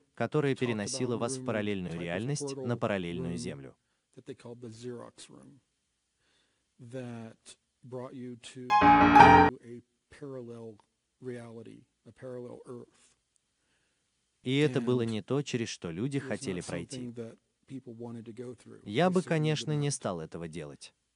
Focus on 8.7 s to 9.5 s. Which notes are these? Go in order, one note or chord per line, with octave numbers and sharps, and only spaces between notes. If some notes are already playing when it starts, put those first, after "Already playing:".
Already playing: G#5 C6
A#1
A#1
G#5
F1 G5 A#5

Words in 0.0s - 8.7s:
которая переносила вас в параллельную реальность на параллельную Землю.